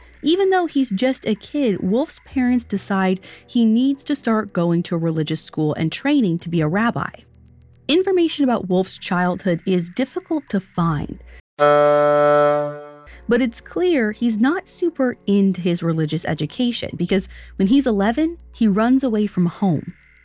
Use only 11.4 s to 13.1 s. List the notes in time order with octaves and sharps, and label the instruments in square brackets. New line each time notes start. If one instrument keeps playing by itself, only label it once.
[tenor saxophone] D3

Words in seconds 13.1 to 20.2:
but it's clear he's not super into his religious education because when he's 11, he runs away from home.